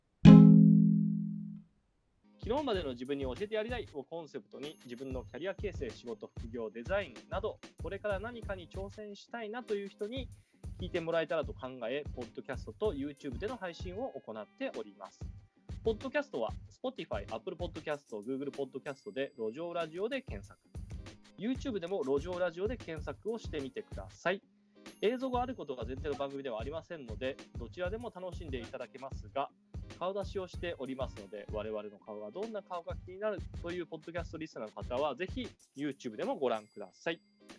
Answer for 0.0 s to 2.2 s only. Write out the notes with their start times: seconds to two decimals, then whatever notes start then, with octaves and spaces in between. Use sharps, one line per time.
0.25 E3 G#3 C4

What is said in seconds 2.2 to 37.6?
昨日までの自分に教えてやりたいをコンセプトに自分のキャリア形成、仕事、副業、デザインなど、これから何かに挑戦したいなという人に 聞いてもらえたらと考え、ポッドキャストと YouTube での配信を行っております。ポッドキャストは Spotify、Apple Podcast、Google Podcast で路上ラジオで検索。YouTube でも路上ラジオで検索をしてみてください。映像があることが前提の番組ではありませんので、どちらでも楽しんでいただけますが、顔出しをしておりますので、我々の顔がどんな顔が気になるというポッドキャストリスナーの方は、ぜひ YouTube でもご覧ください。